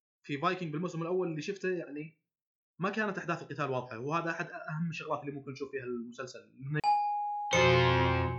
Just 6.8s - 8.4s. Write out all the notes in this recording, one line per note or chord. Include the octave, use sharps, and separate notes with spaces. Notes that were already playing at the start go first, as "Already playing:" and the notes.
G#5
F2 B2 F3 F#4 C5 C#7